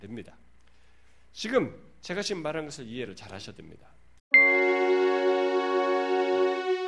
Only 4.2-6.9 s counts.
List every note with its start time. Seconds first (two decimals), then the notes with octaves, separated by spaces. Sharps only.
4.34 C#4 F#4 A#4 C#5 C7